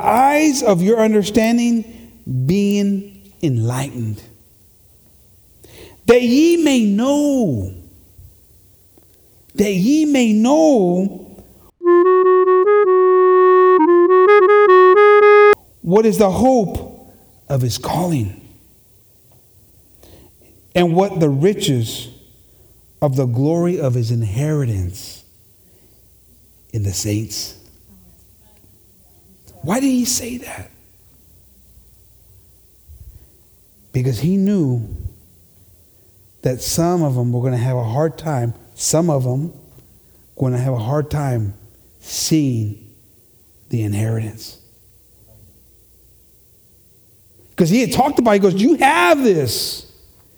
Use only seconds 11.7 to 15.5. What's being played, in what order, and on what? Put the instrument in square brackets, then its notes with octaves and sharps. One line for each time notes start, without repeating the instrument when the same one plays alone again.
[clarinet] F4
F#4
F#4
F#4
G#4
F#4
D#4
F4
F#4
G#4
F#4
G#4
F#4
G#4
G#4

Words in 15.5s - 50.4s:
what is the hope of his calling, and what the riches of the glory of his inheritance in the saints. Why did he say that? Because he knew that some of them were going to have a hard time, some of them going to have a hard time seeing the inheritance. Because he had talked about, it, he goes, You have this.